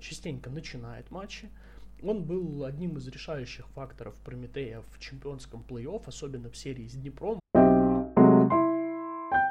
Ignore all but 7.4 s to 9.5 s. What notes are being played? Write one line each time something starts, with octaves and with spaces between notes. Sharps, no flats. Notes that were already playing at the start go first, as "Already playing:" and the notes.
B1 C4 G4 D#5 E5 G5
C3 F#3 G#3 A3
E4 C6
G5 G6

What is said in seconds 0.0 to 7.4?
частенько начинает матчи. Он был одним из решающих факторов Прометея в чемпионском плей-офф, особенно в серии с Днепром,